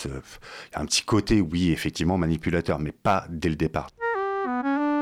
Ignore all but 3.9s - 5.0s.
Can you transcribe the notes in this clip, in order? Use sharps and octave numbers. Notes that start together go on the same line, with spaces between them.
A#4
G4
B3
C#4
D4